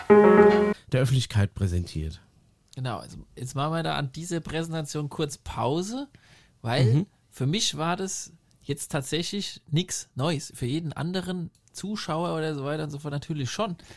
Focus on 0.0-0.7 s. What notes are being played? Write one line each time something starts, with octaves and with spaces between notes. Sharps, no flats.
G#3
F#3
G#3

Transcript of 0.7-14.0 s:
der Öffentlichkeit präsentiert. Genau, also jetzt machen wir da an dieser Präsentation kurz Pause, weil Mhm. für mich war das jetzt tatsächlich nichts Neues. Für jeden anderen Zuschauer oder so weiter und so fort natürlich schon.